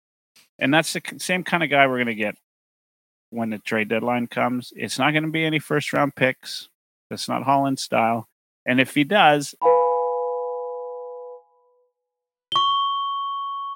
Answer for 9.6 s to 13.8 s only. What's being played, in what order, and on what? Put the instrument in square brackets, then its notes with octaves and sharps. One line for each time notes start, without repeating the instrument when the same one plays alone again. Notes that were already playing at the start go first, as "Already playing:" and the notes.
[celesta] B4 F5 G#5 B5
[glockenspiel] C#6 G7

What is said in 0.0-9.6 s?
And that's the same kind of guy we're going to get when the trade deadline comes. It's not going to be any first round picks. That's not Holland style. And if he does,